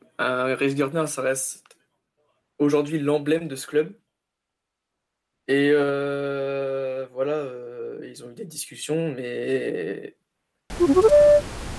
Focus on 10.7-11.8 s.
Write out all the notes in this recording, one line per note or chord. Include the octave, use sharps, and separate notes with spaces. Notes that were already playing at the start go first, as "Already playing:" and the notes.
F4
C#4
F#4
A4
D5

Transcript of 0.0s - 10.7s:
Un Reis Gertner, ça reste aujourd'hui l'emblème de ce club. Et euh, voilà ils ont eu des discussions, mais